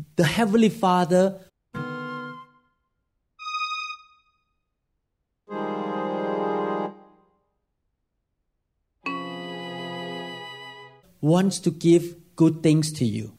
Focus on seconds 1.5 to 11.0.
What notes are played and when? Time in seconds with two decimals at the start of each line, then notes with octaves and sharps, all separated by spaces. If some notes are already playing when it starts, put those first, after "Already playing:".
1.75 D3 D#3 B3 C6 F6
3.38 D#6
5.50 D#3 F3 G3 G#3 G#4 C5
9.06 C3 F3 C#4 G#4 B4 B5